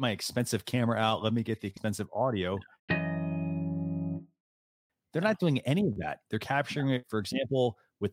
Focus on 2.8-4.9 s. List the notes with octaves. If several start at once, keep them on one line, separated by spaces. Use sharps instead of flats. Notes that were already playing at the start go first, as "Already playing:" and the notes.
F#2 E3 D#5